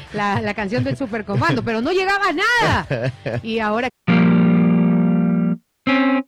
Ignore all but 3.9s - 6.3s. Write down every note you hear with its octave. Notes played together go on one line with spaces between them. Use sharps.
F3 G3 A#3
C4 C#4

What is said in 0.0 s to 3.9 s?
La, la canción del supercomando, pero no llegaba a nada. Y ahora